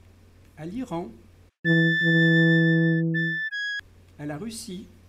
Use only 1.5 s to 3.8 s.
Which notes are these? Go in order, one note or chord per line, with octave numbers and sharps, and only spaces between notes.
E3 A6
E3
A6
G#6